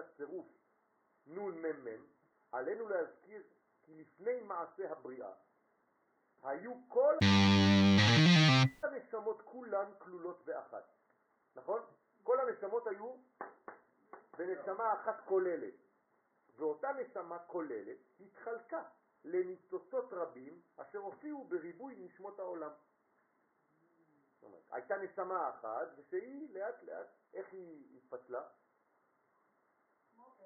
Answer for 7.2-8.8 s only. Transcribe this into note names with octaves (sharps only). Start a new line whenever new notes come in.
G2
G#2
A#2
D#3
F3
D#3
C3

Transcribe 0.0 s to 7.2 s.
הצירוף נ"מ, עלינו להזכיר כי לפני מעשה הבריאה היו כל